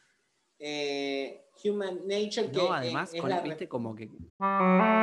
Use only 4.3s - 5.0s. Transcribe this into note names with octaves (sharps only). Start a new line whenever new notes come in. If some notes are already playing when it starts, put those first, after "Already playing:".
G3
F#3
A3